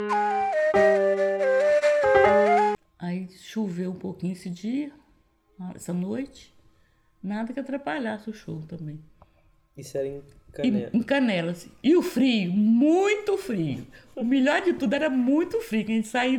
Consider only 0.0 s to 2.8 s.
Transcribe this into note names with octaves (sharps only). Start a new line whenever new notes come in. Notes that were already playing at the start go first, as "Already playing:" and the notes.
Already playing: G#3
C6
G#5
G5
D#5
G3 G4 D#5
D5
D5
D5
C5
D5
D5
G#4 C5
G4
G#3 G#4 D5 D#5
F5
G#5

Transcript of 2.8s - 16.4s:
Aí choveu um pouquinho esse dia, essa noite. Nada que atrapalhasse o show também. Isso era em Canela. Em Canelas. E o frio, muito frio. O melhor de tudo era muito frio. A gente saía